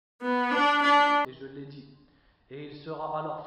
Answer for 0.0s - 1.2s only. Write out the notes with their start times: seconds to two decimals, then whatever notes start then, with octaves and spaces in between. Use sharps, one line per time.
0.21 B3
0.51 D4
0.82 D4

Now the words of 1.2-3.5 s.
et je l'ai dit. Et il sera alors